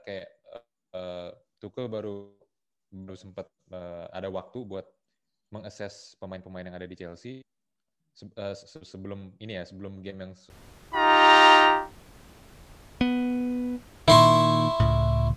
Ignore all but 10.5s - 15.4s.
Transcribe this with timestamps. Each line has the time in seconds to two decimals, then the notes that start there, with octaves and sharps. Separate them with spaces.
10.95 D#4 F4 G4 A#5
13.01 B3
14.08 A#2 D#3 E4 C6 C#6
14.80 C#2 A2